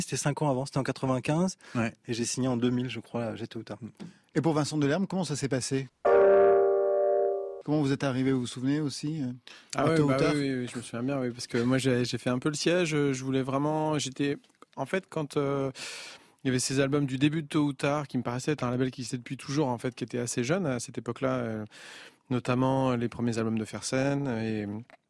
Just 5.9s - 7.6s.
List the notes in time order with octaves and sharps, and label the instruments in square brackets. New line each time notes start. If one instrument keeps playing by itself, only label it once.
[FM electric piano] G4 A#4 C#5 D5 F5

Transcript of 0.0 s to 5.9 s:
C'était cinq ans avant. C'était en 95. Ouais. Et j'ai signé en 2000, je crois. J'étais au tard. Et pour Vincent Delerme, comment ça s'est passé?